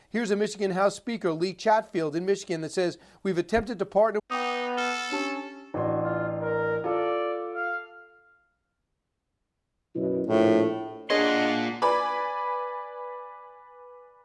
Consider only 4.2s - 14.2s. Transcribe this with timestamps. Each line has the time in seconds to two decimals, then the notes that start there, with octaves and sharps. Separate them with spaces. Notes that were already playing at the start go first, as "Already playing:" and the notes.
4.31 B3 D#4 G5 D6 D#6
4.78 A4 F6 G7
5.12 C#4 D4 G4 A5
5.74 A1 D4 F#4 C6
6.03 F4
6.41 A#4
6.84 F4 A4 D5
7.55 F5
9.95 F#2 B2 E4
10.27 A#1 A2
11.10 A#2 D4 G#4 C#5 D#5 F#5 C6
11.82 B4 D5 G#5 B5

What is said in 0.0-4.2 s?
Here's a Michigan House Speaker, Lee Chatfield in Michigan, that says, We've attempted to partner